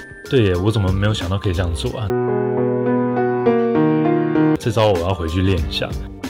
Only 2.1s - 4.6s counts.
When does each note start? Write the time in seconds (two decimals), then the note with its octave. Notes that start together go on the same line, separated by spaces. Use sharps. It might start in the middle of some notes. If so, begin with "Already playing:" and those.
Already playing: B2 B3 F#4
2.28 G#3
2.57 B2
2.86 B3
3.16 F#4
3.46 A#3
3.75 D#3
4.05 F4
4.35 D#3